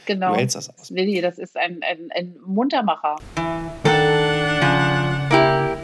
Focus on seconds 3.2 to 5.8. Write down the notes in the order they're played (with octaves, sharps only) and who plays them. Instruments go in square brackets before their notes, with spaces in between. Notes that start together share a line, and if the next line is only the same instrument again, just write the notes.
[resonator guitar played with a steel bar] E3
[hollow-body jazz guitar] D#3 [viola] D4 F#5 [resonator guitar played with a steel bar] A4
[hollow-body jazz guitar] C#3 [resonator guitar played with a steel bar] F3
[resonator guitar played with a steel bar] A#3 E4 G4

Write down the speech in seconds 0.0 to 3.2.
genau. du hältst das aus. Nee, nee, das ist ein, ein, ein Muntermacher.